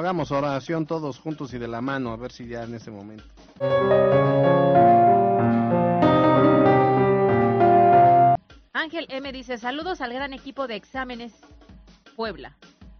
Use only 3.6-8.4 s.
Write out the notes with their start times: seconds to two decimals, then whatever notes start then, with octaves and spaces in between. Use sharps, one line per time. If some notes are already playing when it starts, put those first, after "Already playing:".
Already playing: C3 C#5
3.70 C#5
3.81 G3
3.91 D#5
4.12 C#3 C#5
4.43 F3 C#5
4.75 A#2 F4
5.07 G3
5.39 A#2
5.71 F3
6.02 C3 D#4
6.24 D#4
6.34 D#3 G3 C#4
6.44 D#4
6.65 C3 G4
6.97 G3 G4
7.29 A#2 G4
7.60 G3 F4
7.93 C3 F4